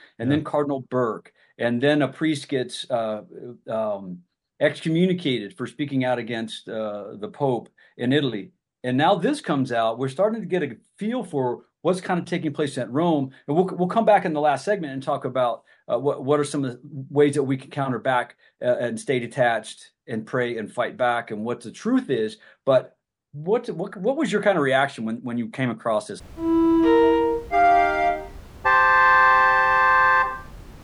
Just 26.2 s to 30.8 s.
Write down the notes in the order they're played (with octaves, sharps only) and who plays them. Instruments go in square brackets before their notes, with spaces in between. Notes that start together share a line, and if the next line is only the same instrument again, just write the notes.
[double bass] E4
[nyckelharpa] A#4
[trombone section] D#4 G4 [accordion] F5
[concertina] G4 C5 A5